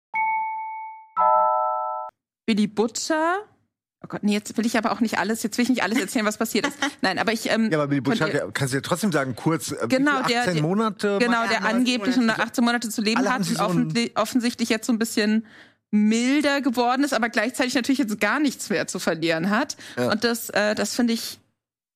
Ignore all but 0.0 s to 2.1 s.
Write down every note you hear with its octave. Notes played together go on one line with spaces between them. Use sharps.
A5 C#7
D#5 F#5 A5 B5 E6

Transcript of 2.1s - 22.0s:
Billy Butcher. Oh Gott, nee, jetzt will ich aber auch nicht alles, jetzt will ich nicht alles erzählen, was passiert ist. Nein, aber ich, ähm, Ja, aber Billy Butcher, ja- kannst du ja trotzdem sagen, kurz, äh, Genau, viel, der- 18 der- Monate. Genau, der er? angeblich nur 18 Monate zu leben hat und so offensichtlich jetzt so ein bisschen milder geworden ist, aber gleichzeitig natürlich jetzt gar nichts mehr zu verlieren hat. Ja. Und das, äh, das finde ich